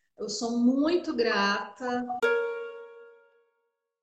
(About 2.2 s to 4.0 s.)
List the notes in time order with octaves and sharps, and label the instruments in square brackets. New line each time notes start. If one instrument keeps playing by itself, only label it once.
[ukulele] A#4 C#5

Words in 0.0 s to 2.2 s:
eu sou muito grata,